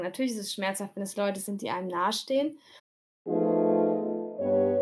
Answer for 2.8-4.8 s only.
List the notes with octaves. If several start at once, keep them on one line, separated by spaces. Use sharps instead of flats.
F3 A3 B3 D#4 F4 G#4
G2 B3 G4 C#5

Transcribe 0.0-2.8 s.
Natürlich ist es schmerzhaft, wenn es Leute sind, die einem nahestehen.